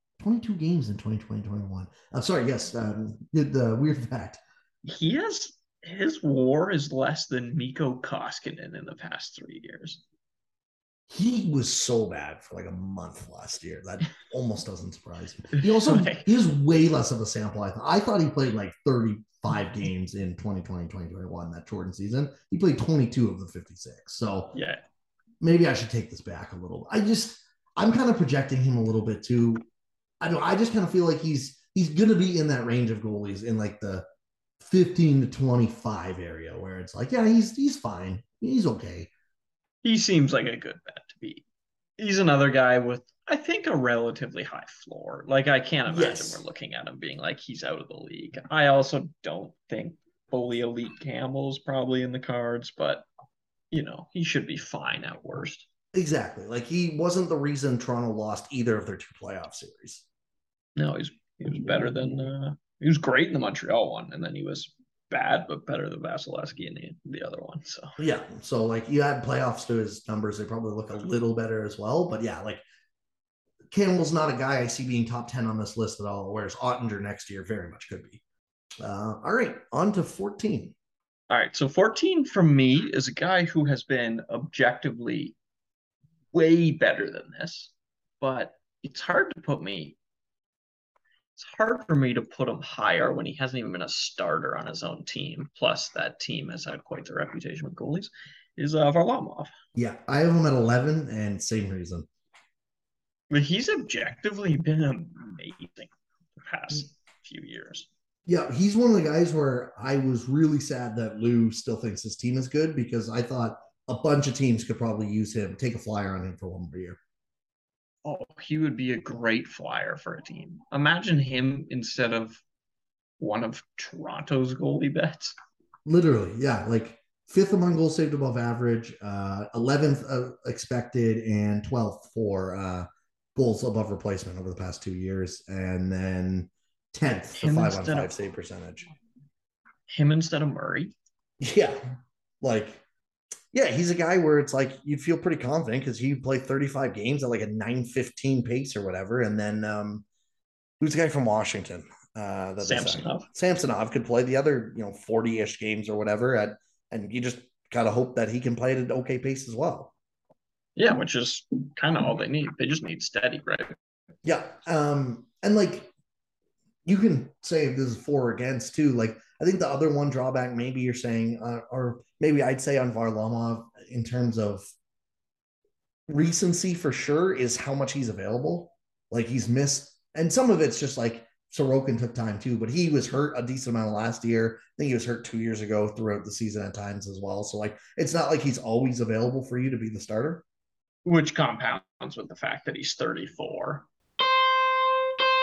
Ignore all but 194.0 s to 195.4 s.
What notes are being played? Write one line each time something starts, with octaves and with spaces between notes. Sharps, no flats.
C5
C5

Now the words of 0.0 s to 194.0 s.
22 games in 2020, 21. I'm sorry, yes, um, the, the weird fact. He has his war is less than Mikko Koskinen in the past three years. He was so bad for like a month last year that almost doesn't surprise me. He also Like- he was way less of a sample. I thought I thought he played like 35 games in 2020, 2021, that Jordan season. He played 22 of the 56. So Yeah, maybe I should take this back a little. I just I'm kind of projecting him a little bit too. I don't I just kind of feel like he's he's gonna be in that range of goalies in like the 15 to 25 area where it's like, yeah, he's he's fine. He's okay. He seems like a good bet to be. He's another guy with, I think, a relatively high floor. Like I can't imagine Yes. we're looking at him being like he's out of the league. I also don't think fully elite Campbell's probably in the cards, but you know he should be fine at worst. Exactly. Like he wasn't the reason Toronto lost either of their two playoff series. No, he's he was better than uh, he was great in the Montreal one, and then he was bad but better than Vasilevskiy in the the other one. So Yeah. So like you add playoffs to his numbers, they probably look a little better as well. But yeah, like Campbell's not a guy I see being top 10 on this list at all, whereas Oettinger next year very much could be. Uh, all right, on to 14. All right, so 14 from me is a guy who has been objectively way better than this, but it's hard to put me. It's hard for me to put him higher when he hasn't even been a starter on his own team. Plus, that team has had quite the reputation with goalies. Is uh, Varlamov? Yeah, I have him at eleven, and same reason. But he's objectively been amazing the past few years. Yeah, he's one of the guys where I was really sad that Lou still thinks his team is good because I thought a bunch of teams could probably use him, take a flyer on him for one more year. Oh, he would be a great flyer for a team. Imagine him instead of one of Toronto's goalie bets. Literally, yeah, like fifth among goals saved above average, uh, 11th uh, expected, and 12th for uh, goals above replacement over the past two years, and then 10th for five on five of, save percentage. Him instead of Murray. Yeah, like yeah, he's a guy where it's like you'd feel pretty confident because he played 35 games at like a 915 pace or whatever. And then um who's the guy from Washington? Uh Samsonov. Samsonov could play the other, you know, 40-ish games or whatever at and you just gotta hope that he can play at an okay pace as well. Yeah, which is kind of all they need. They just need steady, right? Yeah. Um, and like you can say this is for or against too. Like I think the other one drawback, maybe you're saying, uh, or maybe I'd say on Varlamov in terms of recency for sure, is how much he's available. Like he's missed, and some of it's just like Sorokin took time too, but he was hurt a decent amount last year. I think he was hurt two years ago throughout the season at times as well. So like it's not like he's always available for you to be the starter. Which compounds with the fact that he's 34.